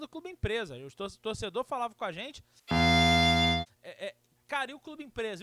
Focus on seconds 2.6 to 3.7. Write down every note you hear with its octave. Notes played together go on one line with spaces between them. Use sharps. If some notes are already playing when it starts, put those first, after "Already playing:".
E2 F5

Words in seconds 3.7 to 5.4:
É, é, Cara, e o clube empresa?